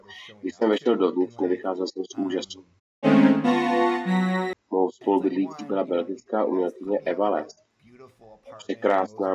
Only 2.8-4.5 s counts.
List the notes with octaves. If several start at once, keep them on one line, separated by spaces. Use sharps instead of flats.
D#3 G#3 A3 C4 C#4
B3 F4 A5 C#6 A#6
F#3 A#6 B6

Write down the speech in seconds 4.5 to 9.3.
Mou spolubydlící byla belgická umělkyně Eva Les. Překrásná